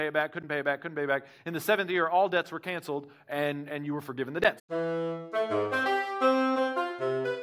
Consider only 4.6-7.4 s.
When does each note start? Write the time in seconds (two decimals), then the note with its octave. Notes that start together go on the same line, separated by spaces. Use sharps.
4.71 E3
5.34 A3
5.50 G#2
5.72 C4
5.86 G4
6.22 C4
6.56 C4
6.77 F4
7.00 C3
7.24 B4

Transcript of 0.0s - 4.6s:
pay it back, couldn't pay it back, couldn't pay it back. In the seventh year, all debts were canceled and, and you were forgiven the debt.